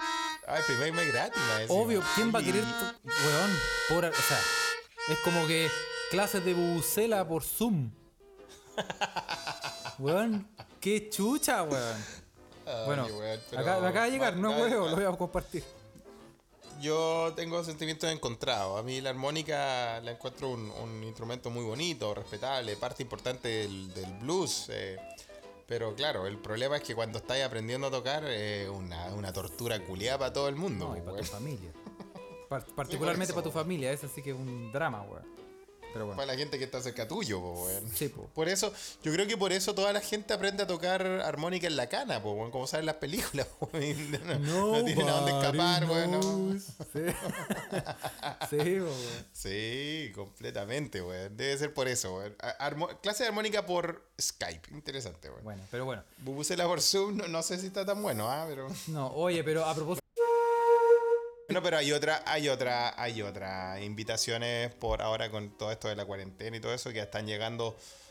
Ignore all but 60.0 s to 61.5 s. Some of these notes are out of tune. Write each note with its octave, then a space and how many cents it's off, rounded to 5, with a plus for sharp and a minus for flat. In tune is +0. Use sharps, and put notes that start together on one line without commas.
A#4 +10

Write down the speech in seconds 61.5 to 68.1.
Bueno, pero hay otra, hay otra, hay otra invitaciones por ahora con todo esto de la cuarentena y todo eso que están llegando